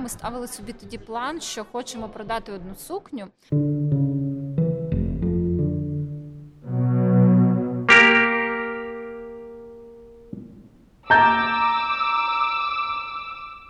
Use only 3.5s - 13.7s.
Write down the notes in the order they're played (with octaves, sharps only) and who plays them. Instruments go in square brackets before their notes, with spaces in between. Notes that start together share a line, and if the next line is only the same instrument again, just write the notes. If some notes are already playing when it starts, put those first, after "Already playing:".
[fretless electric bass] D3
C#3
E3
F1
F2
D3
[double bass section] B2 F#3
[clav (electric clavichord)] A#3 G4 A#4
[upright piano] A#5 G6 A6 [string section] D6 E6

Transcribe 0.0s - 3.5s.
Ми ставили собі тоді план, що хочемо продати одну сукню